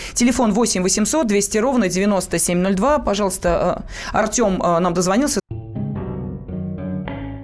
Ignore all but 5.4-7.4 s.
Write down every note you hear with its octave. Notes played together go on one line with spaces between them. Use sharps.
A2
G2 C#3 G#3 C4
G1 C2 F#2 B2
F#2 D#3
F#2 D3
G#1 C#3 C#4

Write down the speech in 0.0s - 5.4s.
Телефон 8 800 200 ровно 9702. Пожалуйста, э, Артем э, нам дозвонился.